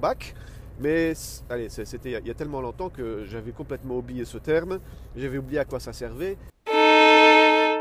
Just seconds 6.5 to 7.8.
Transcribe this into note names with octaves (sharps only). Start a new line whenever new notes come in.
D#4 A4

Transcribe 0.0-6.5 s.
bac. Mais allez, c'était il y a tellement longtemps que j'avais complètement oublié ce terme. J'avais oublié à quoi ça servait.